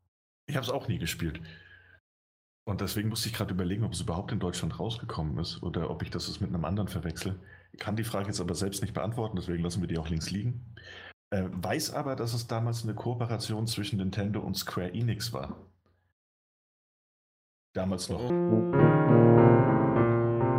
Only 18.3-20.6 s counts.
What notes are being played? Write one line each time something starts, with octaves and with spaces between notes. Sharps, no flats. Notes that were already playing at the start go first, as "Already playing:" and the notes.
Already playing: F3
A2
C#3
A#2 D#3
A#2 C#3
C3
A2
A#2
C3